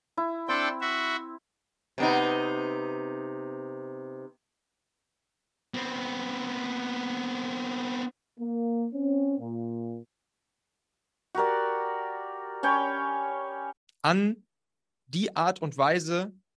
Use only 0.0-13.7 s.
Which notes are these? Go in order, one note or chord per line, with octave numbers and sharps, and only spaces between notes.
E4
C4 D4 A4 G5
F#4 E5
C3 B3 D#4
B3 C4
A#3
C4 C#4
A#2
F#4 G4 A#4 D5
C#4 C#5 G5 B5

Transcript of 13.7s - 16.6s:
an die Art und Weise